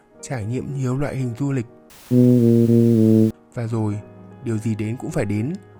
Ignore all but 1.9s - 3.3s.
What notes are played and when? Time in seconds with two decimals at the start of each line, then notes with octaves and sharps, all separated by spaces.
2.11 B2
2.39 A#2
2.68 A#2
2.96 A2